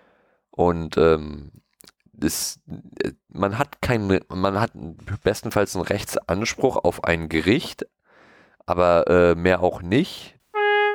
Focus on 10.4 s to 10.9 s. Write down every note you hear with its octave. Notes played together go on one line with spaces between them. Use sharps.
G#4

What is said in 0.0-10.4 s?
Und ähm, das, man hat keinen, man hat bestenfalls einen Rechtsanspruch auf ein Gericht, aber äh, mehr auch nicht.